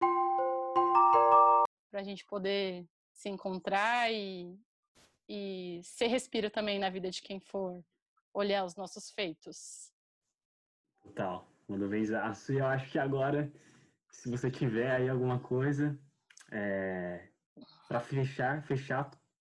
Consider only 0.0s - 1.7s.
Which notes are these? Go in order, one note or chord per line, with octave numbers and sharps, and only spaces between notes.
F4 G5 C6
C5
F4 G5 C6
A#5 D6
A#4 D5 G5 C6
A#5 D6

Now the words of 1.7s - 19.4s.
para a gente poder se encontrar e, e ser respiro também na vida de quem for olhar os nossos feitos. Total. Quando vem aço, eu acho que agora, se você tiver aí alguma coisa, é, para fechar, fechar